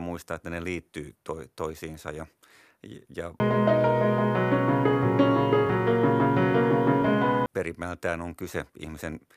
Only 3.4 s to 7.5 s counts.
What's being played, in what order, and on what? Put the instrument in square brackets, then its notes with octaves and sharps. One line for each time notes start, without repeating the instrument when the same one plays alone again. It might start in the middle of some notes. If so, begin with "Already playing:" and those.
Already playing: [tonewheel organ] B2 [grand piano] G#3 A#4
[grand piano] G#3
D#4
A#4
G#3
G#3
F#3
C#4
C#3
G#4
[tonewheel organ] A#2 [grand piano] F#3
[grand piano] C#4
C#3
G#4
[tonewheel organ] A#2 [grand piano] F#3
[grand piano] A#3
C#3
C#3
[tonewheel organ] B2 [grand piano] F#3
[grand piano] A#3
C#3
C#3
[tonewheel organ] B2 [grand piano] G#3
[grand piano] B3